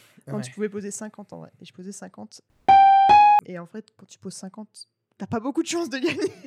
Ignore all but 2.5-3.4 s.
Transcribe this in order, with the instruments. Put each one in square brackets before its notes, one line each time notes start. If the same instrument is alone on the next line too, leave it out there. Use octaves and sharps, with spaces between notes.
[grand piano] G5
G#5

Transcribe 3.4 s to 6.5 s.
Et en fait, quand tu poses 50, t'as pas beaucoup de chances de gagner.